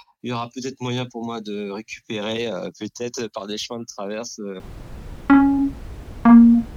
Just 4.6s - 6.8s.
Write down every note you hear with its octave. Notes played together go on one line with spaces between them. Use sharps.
C#4
A#3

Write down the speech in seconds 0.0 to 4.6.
il y aura peut-être moyen pour moi de récupérer peut-être par des chemins de traverse